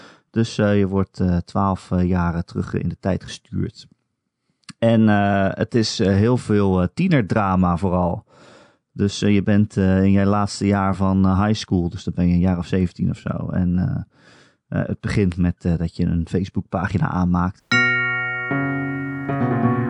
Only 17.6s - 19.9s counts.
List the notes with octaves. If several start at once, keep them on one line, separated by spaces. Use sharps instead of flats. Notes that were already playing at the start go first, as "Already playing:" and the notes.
B2 F6 A#6 C#7 F7
C#3
C#3
B2
A#2
B2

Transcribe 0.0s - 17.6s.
Dus eh, je wordt eh, twaalf jaren terug in de tijd gestuurd. En eh, het is eh, heel veel eh, tienerdrama vooral. Dus eh, je bent eh, in je laatste jaar van eh, high school. Dus dan ben je een jaar of 17 of zo. En eh, eh, het begint met eh, dat je een Facebookpagina aanmaakt.